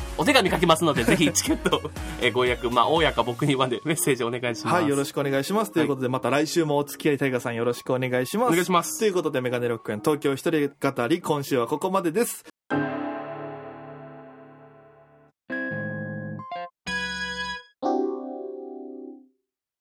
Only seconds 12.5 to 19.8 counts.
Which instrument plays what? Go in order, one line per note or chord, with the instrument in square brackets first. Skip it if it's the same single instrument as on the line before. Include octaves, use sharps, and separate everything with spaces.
[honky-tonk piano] D2 A2 D3 C4 G#4 G6
[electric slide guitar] C4 E4 [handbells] C5 G#6
[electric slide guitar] A2 D#3 G#3
[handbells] C6
[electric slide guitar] C5 F5
[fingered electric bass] C#2 F#3 [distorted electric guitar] B4 [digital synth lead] G#6
[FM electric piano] C4 D4 E4 F#4 G4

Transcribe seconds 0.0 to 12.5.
お手紙書きますのでぜひチケットを えーご予約まあ大家か僕にまでメッセージお願いします。はいよろしくお願いします。ということでまた来週もお付き合いタイガーさんよろしくお願いします。お願いします。ということでメガネロック園東京一人語り今週はここまでです。